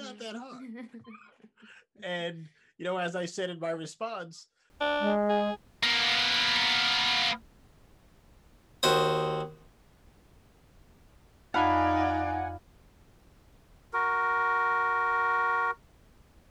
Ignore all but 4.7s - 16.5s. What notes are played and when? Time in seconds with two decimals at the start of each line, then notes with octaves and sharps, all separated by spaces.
4.81 D4
5.00 G#3
5.29 G#4
5.83 A#3 B3
8.83 D#2 F#4 C5 D#6
11.54 F2 D#4 D5 F5 F#5 G#5 B5
13.93 F#4 A#4